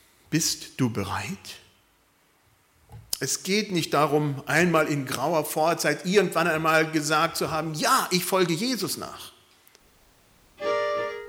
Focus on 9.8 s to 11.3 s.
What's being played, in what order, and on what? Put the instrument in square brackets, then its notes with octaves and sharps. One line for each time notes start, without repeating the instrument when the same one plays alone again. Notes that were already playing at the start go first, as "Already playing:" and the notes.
[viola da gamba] G#4 A#4 [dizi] D5